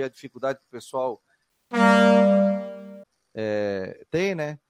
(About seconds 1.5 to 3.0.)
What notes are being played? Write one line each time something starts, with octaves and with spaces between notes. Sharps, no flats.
G3 A#3